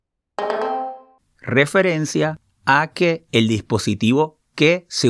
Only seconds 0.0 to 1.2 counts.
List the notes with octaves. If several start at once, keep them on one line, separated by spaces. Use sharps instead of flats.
G#3
A3
C4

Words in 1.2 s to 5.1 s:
referencia a que el dispositivo que se